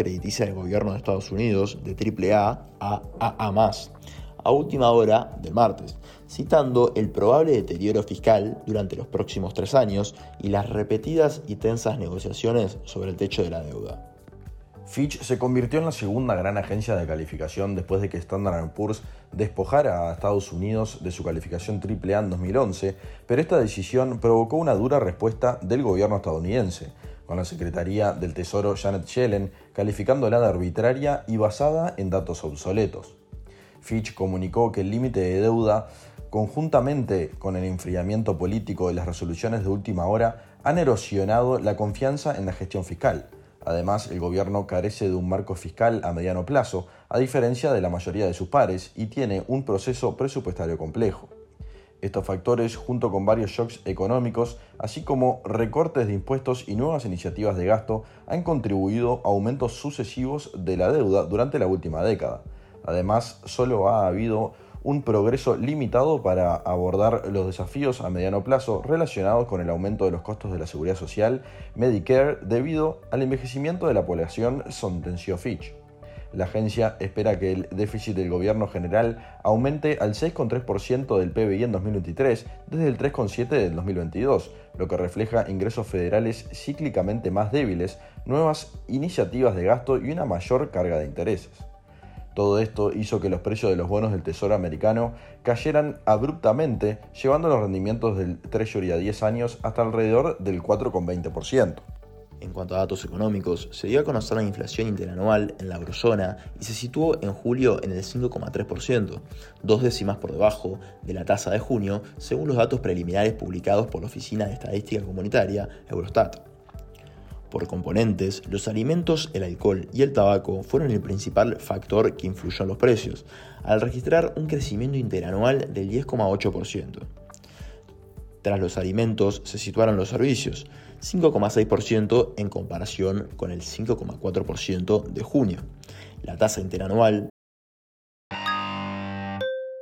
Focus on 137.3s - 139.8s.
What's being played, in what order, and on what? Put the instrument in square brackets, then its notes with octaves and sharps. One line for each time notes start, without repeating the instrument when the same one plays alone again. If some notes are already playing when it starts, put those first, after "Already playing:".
[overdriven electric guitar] G2 A#5
[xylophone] D#6 G#6
C5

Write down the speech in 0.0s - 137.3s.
crediticia del gobierno de Estados Unidos de AAA a AA+, a última hora del martes, citando el probable deterioro fiscal durante los próximos tres años y las repetidas y tensas negociaciones sobre el techo de la deuda. Fitch se convirtió en la segunda gran agencia de calificación después de que Standard Poor's despojara a Estados Unidos de su calificación AAA en 2011, pero esta decisión provocó una dura respuesta del gobierno estadounidense, con la Secretaría del Tesoro Janet Yellen calificándola de arbitraria y basada en datos obsoletos. Fitch comunicó que el límite de deuda, conjuntamente con el enfriamiento político de las resoluciones de última hora, han erosionado la confianza en la gestión fiscal Además, el gobierno carece de un marco fiscal a mediano plazo, a diferencia de la mayoría de sus pares, y tiene un proceso presupuestario complejo. Estos factores, junto con varios shocks económicos, así como recortes de impuestos y nuevas iniciativas de gasto, han contribuido a aumentos sucesivos de la deuda durante la última década. Además, solo ha habido un progreso limitado para abordar los desafíos a mediano plazo relacionados con el aumento de los costos de la seguridad social, Medicare, debido al envejecimiento de la población, sentenció Fitch. La agencia espera que el déficit del gobierno general aumente al 6,3% del PBI en 2023 desde el 3,7% del 2022, lo que refleja ingresos federales cíclicamente más débiles, nuevas iniciativas de gasto y una mayor carga de intereses. Todo esto hizo que los precios de los bonos del Tesoro americano cayeran abruptamente, llevando los rendimientos del Treasury a 10 años hasta alrededor del 4,20%. En cuanto a datos económicos, se dio a conocer la inflación interanual en la eurozona y se situó en julio en el 5,3%, dos décimas por debajo de la tasa de junio, según los datos preliminares publicados por la Oficina de Estadística Comunitaria, Eurostat. Por componentes, los alimentos, el alcohol y el tabaco fueron el principal factor que influyó en los precios, al registrar un crecimiento interanual del 10,8%. Tras los alimentos se situaron los servicios, 5,6% en comparación con el 5,4% de junio. La tasa interanual